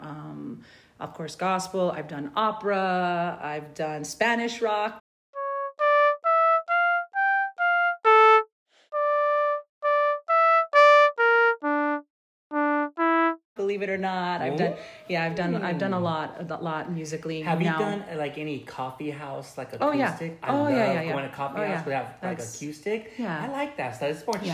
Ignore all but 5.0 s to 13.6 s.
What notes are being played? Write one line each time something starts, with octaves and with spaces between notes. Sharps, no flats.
C#5
D5
E5
F5
G5
F5
A4
D5
D5
E5
D5
A#4
D4
D4
E4